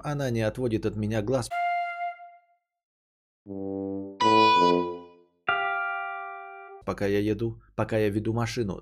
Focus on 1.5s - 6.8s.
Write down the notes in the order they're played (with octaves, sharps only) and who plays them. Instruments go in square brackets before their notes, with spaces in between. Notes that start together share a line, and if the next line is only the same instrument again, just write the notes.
[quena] F5
[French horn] G2
[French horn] A2 [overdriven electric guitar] B4
[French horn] F2
[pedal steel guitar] G4 F5